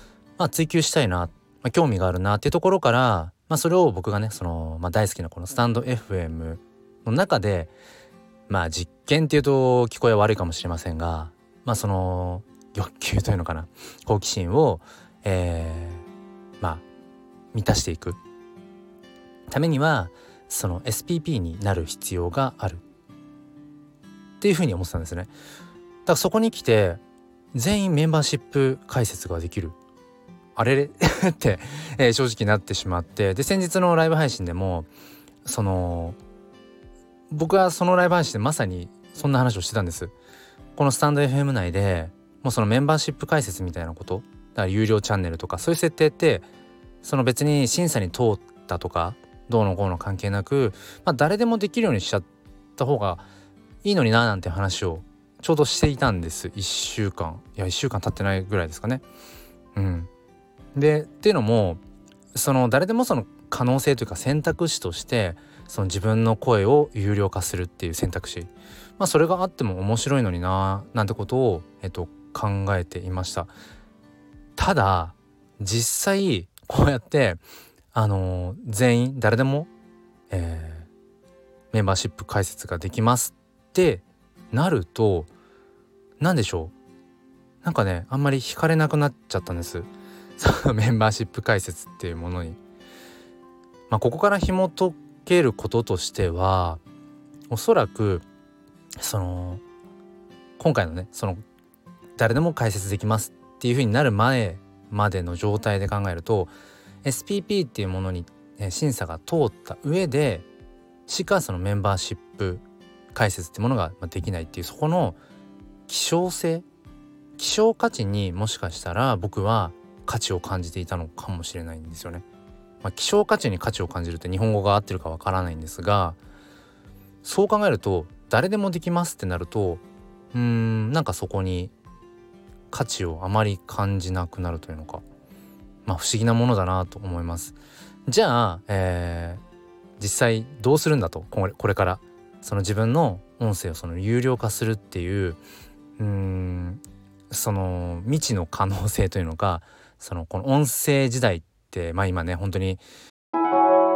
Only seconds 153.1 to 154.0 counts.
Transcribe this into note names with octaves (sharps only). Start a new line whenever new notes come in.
E4 G#5
F#5
F#3 G#5
F#3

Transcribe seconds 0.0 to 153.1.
まあ、追求したいな、まあ、興味があるなっていうところから、まあ、それを僕がねその、まあ、大好きなこのスタンド FM の中でまあ実験っていうと聞こえ悪いかもしれませんがまあその欲求というのかな好奇心を、えー、まあ満たしていくためには その SPP になる必要があるっていうふうに思ってたんですね。だからそこに来て全員メンバーシップ解説ができる。あれ？れって、えー、正直なってしまって。で先日のライブ配信でもその僕はそのライブ配信でまさにそんな話をしてたんです。このスタンド FM 内で もうそのメンバーシップ解説みたいなこと。だから有料チャンネルとかそういう設定ってその別に審査に通ったとかどうのこうの関係なく、まあ、誰でもできるようにしちゃった方がいいのにななんて話をちょうどしていたんです。1週間。いや1週間経ってないぐらいですかね。うん、でっていうのもその誰でもその可能性というか選択肢としてその自分の声を有料化するっていう選択肢。まあそれがあっても面白いのにななんてことを、えっと、考えていました。ただ実際こうやってあの全員誰でも、えー、メンバーシップ開設ができますってなると何でしょう？なんかねあんまり惹かれなくなっちゃったんですそのメンバーシップ開設っていうものに。まあ、ここから紐解けることとしてはおそらくその今回のねその誰でも解説できますっていう風になる前までの状態で考えると SPP っていうものに 審査が通った上でしかそのメンバーシップ解説ってものができないっていうそこの希少性希少価値にもしかしたら僕は価値を感じていたのかもしれないんですよね。まあ、希少価値に価値を感じるって日本語が合ってるかわからないんですがそう考えると誰でもできますってなるとうーんなんかそこに価値をあまり感じなくなるというのかまあ不思議なものだなと思います。じゃあ、えー、実際どうするんだとこれこれからその自分の音声をその有料化するっていううんその未知の可能性というのかそのこの音声時代ってまあ今ね本当に